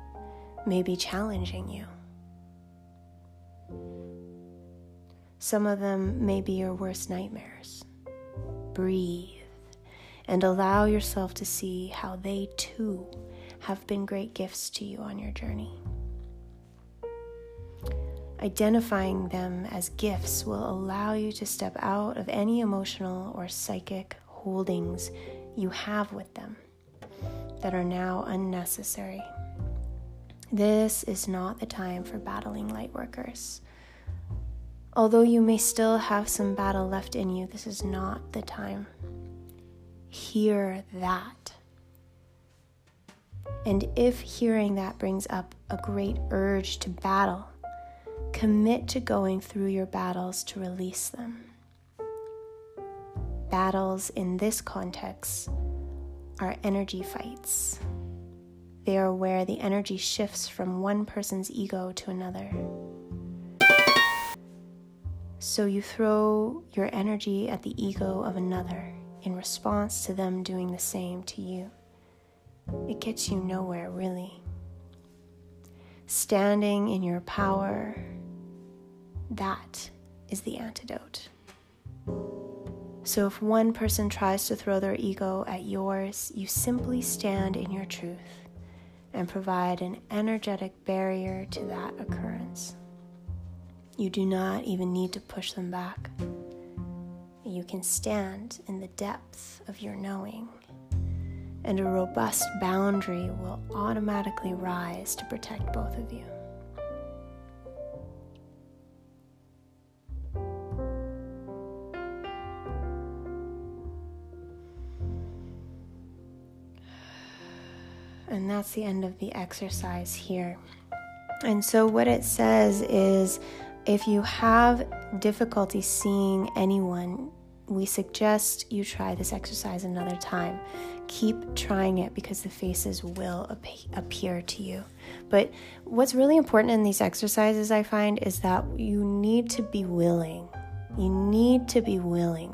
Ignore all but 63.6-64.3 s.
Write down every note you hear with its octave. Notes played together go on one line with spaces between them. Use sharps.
G5
D5
B5
C#6
A#5